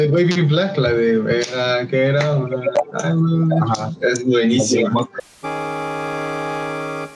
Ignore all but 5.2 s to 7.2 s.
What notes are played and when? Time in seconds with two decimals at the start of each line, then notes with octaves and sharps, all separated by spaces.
5.44 D#3 C#4 G#4 D6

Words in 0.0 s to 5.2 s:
de Waving Black, la de, que era Ajá. es buenísima.